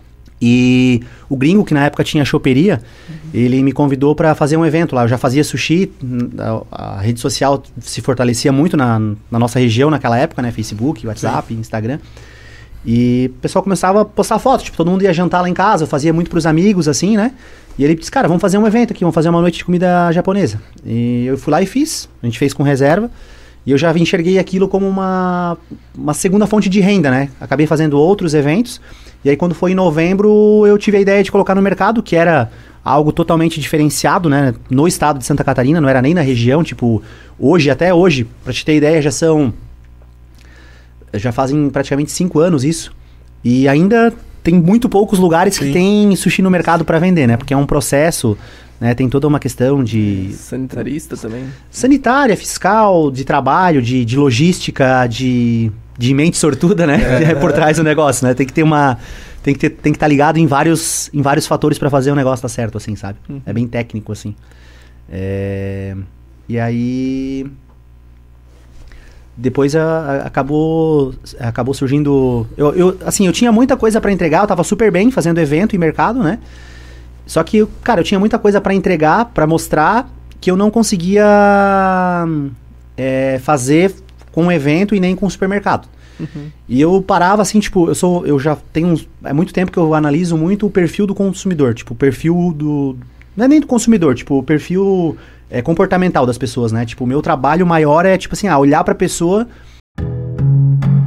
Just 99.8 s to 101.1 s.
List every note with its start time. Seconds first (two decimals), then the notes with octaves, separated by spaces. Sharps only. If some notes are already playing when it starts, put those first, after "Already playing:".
99.98 E2 B2
100.38 C#3
100.82 C#3 F#3